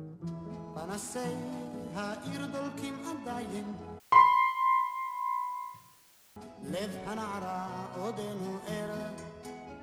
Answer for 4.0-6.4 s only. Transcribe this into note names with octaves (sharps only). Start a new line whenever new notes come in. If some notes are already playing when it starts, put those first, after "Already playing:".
B5 C6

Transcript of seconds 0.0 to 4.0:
פנסי העיר דולקים עדיין,